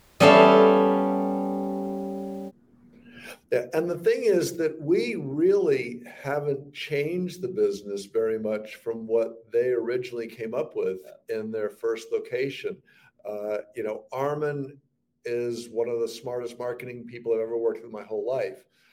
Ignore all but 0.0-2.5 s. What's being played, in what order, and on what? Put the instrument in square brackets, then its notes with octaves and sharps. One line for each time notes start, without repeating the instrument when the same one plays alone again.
[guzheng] G3 B3 C#4 A4 E5 F5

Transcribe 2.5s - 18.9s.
Yeah, and the thing is that we really haven't changed the business very much from what they originally came up with in their first location. Uh, you know, Armin is one of the smartest marketing people I've ever worked with my whole life,